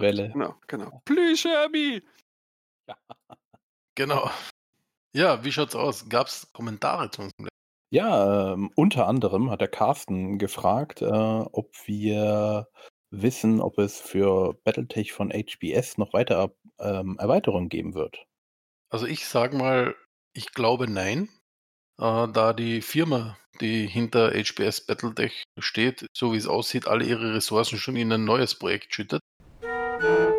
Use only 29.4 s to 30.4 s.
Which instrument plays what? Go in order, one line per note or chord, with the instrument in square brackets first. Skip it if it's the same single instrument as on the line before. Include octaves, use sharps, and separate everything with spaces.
[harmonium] B3 [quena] A#4
[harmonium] E3 F3 D#4 [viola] A4 [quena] F#6